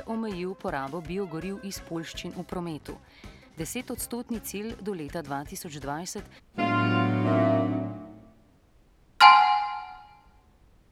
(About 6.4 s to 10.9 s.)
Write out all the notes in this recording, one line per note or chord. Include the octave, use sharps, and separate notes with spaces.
A2 F#3 G#3 B3 D4 F4
A#2 C4 D4 D#4 E5
F#5 G#5 A5 C6 F6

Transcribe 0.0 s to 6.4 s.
omejil porabo biogoriv iz polščin v prometu. Desetodstotni cilj do leta 2020